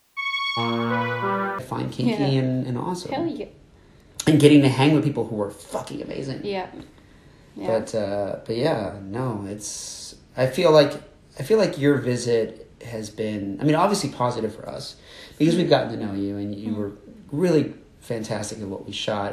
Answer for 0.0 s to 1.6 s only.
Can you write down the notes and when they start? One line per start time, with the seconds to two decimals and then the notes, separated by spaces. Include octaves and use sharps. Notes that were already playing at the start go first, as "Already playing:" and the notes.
0.17 C#6
0.56 A#2
0.90 B4
1.22 G3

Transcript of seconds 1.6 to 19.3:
find kinky Yeah. and, and awesome, Hell yeah. and getting to hang with people who are fucking amazing. Yeah. Yeah. But uh, but yeah, no, it's. I feel like I feel like your visit has been. I mean, obviously positive for us because we've gotten to know you, and you were really fantastic at what we shot.